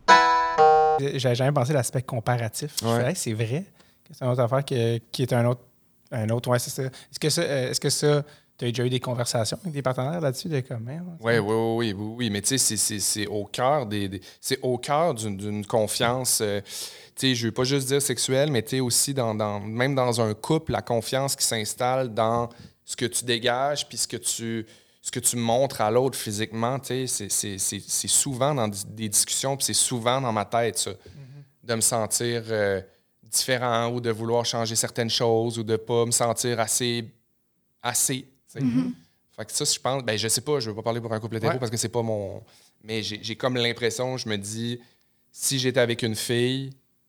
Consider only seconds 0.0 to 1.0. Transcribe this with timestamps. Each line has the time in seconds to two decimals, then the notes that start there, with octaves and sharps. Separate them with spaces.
0.09 E4 B4 F#5 G#5 A5 B5
0.58 D#3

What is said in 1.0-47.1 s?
J'avais jamais pensé à l'aspect comparatif. Ouais. c'est vrai que c'est une autre affaire que- qui est un autre. Un autre, ouais, c'est ça. Est-ce que ça, euh, est-ce que ça tu as déjà eu des conversations avec des partenaires là-dessus de comme, Oui, oui, oui, oui, oui, oui. Mais tu sais, c'est- au cœur des, des- c'est au cœur d'une- confiance. euh, tu sais, je veux pas juste dire sexuelle, mais tu sais aussi dans, dans- même dans un couple, la confiance qui s'installe dans ce que tu dégages, puis ce que tu ce que tu montres à l'autre physiquement, tu sais, c'est- c'est c'est- c'est souvent dans des discussions, puis c'est souvent dans ma tête ça, de me sentir euh, différent ou de vouloir changer certaines choses ou de pas me sentir assez assez. sais. Fait que ça, je pense, ben je sais pas, je veux pas parler pour un couple hétéro Ouais. parce que c'est pas mon. Mais j'ai comme l'impression, je me dis, si j'étais avec une fille,